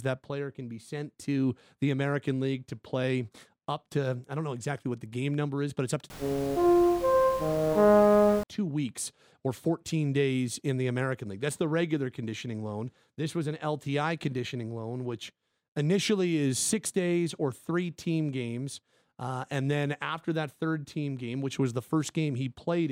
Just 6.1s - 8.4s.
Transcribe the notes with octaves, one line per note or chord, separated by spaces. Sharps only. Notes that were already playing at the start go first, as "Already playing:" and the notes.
C#3
F4
C5
D#3
G#3